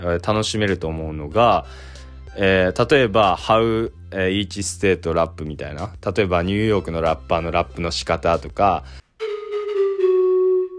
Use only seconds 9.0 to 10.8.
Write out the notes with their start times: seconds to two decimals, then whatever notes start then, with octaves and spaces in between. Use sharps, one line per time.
9.20 A4
9.28 G#4
9.51 G#4
9.68 G#4
9.75 G4
9.99 F#4